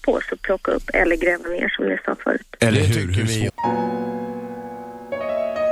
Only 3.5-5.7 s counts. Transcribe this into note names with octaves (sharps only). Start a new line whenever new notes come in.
A#5
A#2 F#3 B3 G#5
C#5
D#5
E5
D#5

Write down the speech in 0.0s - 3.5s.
påse och plocka upp eller gräva ner som ni sa förut. Eller hur? Hur svårt